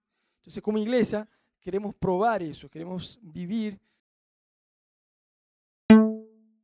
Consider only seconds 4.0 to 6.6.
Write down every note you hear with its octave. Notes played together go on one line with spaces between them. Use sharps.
A3